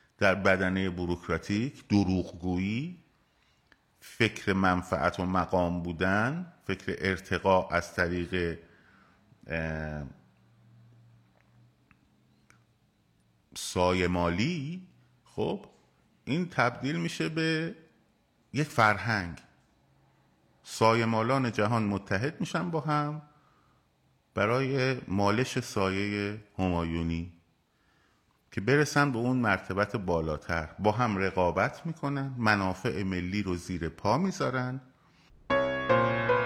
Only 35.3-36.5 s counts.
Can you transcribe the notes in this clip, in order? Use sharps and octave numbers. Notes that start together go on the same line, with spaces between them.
C2 C#5
A#2 C5
B4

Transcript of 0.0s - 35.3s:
در بدنه بروکراتیک دروغگویی فکر منفعت و مقام بودن فکر ارتقا از طریق سایمالی خب این تبدیل میشه به یک فرهنگ. سایمالان جهان متحد میشن با هم برای مالش سایه همایونی. که برسن به اون مرتبت بالاتر. با هم رقابت می‌کنن منافع ملی رو زیر پا می‌ذارن.